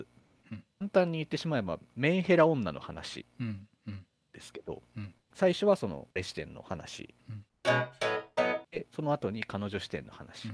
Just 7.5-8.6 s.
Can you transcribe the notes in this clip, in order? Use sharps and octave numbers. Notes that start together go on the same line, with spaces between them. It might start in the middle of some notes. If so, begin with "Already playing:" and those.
B2 G#3 C#4 F#4
A2 F#3 B3 D#4
A2 F#3 B3 D#4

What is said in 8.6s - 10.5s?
でその後に彼女視点の話うん。